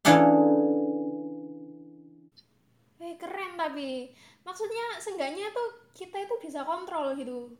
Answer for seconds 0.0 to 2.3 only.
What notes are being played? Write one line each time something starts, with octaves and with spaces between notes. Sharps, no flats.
C#3 E3 D4 A4 F5